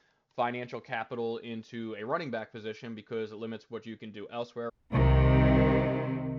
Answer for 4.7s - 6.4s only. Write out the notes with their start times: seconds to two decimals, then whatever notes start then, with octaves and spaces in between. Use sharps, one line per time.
4.92 C2 C3 D#3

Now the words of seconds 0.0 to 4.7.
financial capital into a running back position because it limits what you can do elsewhere